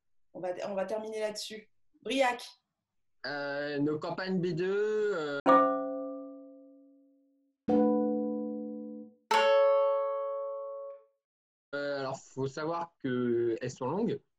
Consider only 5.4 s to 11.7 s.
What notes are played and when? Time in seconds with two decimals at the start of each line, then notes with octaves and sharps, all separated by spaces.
5.46 C#4 C5 E5 D6
7.68 A3 D4 B4 F#5
9.31 A4 C#5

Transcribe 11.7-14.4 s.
alors faut savoir qu'elles sont longues,